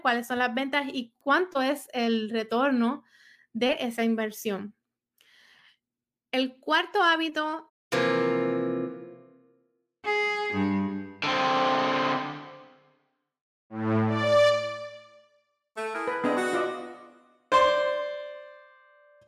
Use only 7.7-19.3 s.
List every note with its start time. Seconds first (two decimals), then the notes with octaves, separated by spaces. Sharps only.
7.92 C3 E3 F3 A#3
10.04 G#4
10.52 G2
11.23 D3 C4
13.70 A2
14.07 D5
15.77 A3
15.95 E4 G#4 A#4
16.07 B4
16.24 B3 C4 D4 E4 G#4 D#5
16.37 F#4
16.53 F4 D5 D#5
17.52 C5 D5 C6